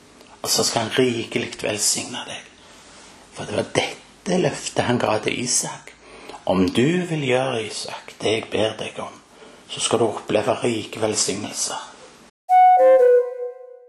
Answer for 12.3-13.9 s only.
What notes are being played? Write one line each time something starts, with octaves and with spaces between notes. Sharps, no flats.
F#5
C5
B4